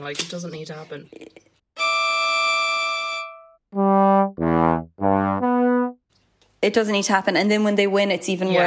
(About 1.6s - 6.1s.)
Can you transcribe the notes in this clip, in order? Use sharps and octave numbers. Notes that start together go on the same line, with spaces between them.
E5 D6
G3
E2
G2
B3